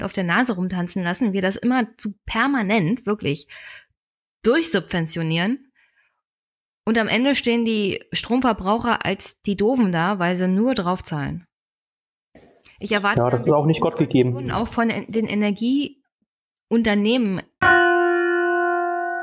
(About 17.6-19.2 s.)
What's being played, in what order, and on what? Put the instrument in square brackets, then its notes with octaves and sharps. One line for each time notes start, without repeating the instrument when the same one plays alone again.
[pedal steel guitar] F4 F#4